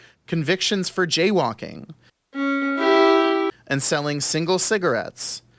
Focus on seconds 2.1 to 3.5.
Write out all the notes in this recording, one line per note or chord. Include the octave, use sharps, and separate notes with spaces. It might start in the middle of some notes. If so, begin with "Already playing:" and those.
C#4
E4 G4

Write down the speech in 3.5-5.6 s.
and selling single cigarettes,